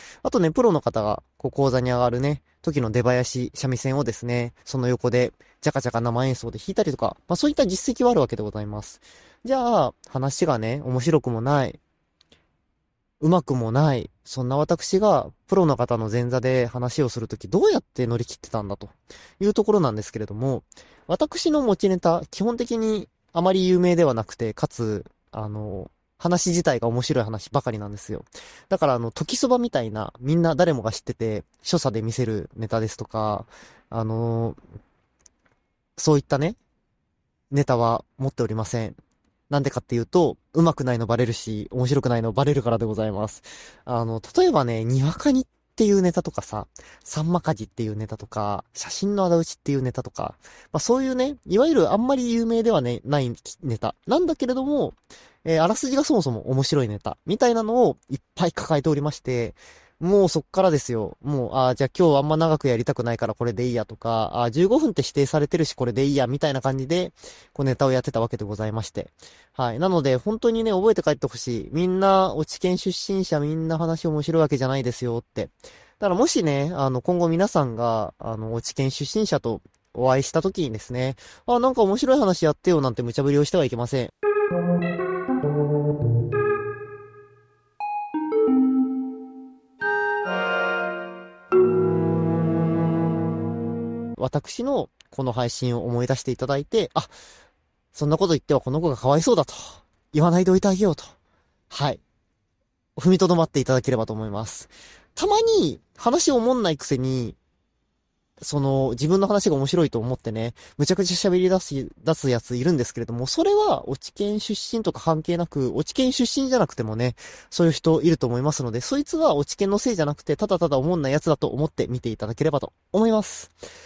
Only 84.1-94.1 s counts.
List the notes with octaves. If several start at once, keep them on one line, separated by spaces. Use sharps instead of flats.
G#4
F3
E5
F#4
C4
D3
A#2
G#4
G#5
D#4
A4
C4
G#4 A#5 G6
F#3 A#3 F4 C5 D#5 F6
G#2 E3 A#3 F#4